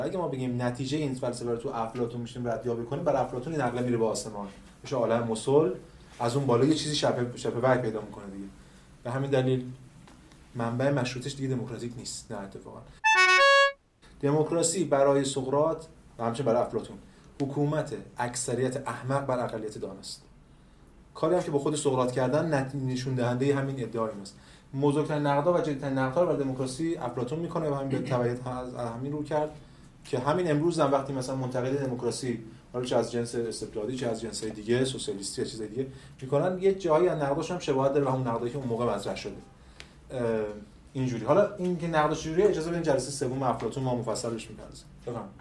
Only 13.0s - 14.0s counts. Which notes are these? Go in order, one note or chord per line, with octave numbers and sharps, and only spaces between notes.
A5
F#4
F#4
C#5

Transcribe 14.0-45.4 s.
دموکراسی برای سقراط و همچنین برای افلاطون حکومت اکثریت احمق بر اقلیت دانست کاری هم که با خود سقراط کردن نشون دهنده همین ادعای ماست. بزرگترین نقدا و جدیدترین نقدا رو بر دموکراسی افلاطون می‌کنه و همین به تبعیت از همین رو کرد که همین امروز هم وقتی مثلا منتقد دموکراسی حالا چه از جنس استبدادی چه از جنس دیگه سوسیالیستی یا چیز دیگه می‌کنن یه جایی از نقداش هم شباهت داره به همون نقدایی که اون موقع مطرح شده. اینجوری. حالا این که نقدش جوری اجازه بدین جلسه سوم افلاطون ما مفصلش می‌پردازیم.